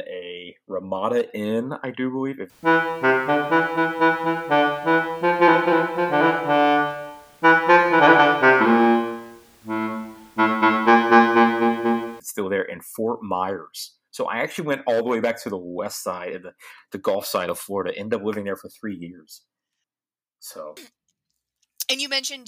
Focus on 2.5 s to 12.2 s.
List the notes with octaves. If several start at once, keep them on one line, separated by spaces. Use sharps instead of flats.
E3
C3
D3
E3
E3
E3
E3
D3
E3
F3
F3
E3
F3
E3
F3
D3
E3
D3
E3
F3
E3
D3
E3
D3
C3
A2
A#2
A2
A2
A2
A#2
A#2
A#2
A#2
A#2